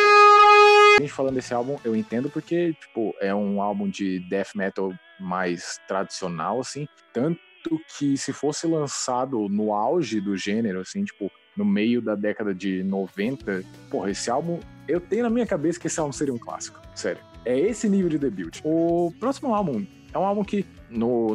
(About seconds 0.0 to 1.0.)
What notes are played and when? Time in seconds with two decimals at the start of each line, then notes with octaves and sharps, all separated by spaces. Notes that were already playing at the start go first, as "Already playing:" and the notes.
Already playing: G#4
0.37 G#4